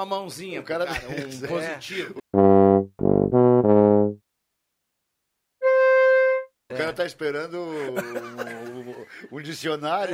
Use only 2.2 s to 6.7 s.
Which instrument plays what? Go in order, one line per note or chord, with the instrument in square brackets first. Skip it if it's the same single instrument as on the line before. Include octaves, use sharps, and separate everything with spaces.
[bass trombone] G2
G1
B2
G#2
[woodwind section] C5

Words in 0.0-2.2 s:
mãozinha, O cara, cara, um positivo.